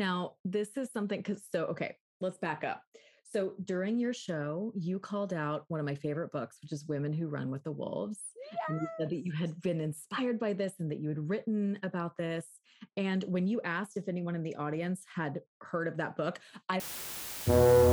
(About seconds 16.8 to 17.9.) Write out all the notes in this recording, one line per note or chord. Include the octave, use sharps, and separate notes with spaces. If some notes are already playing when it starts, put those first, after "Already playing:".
F2 B2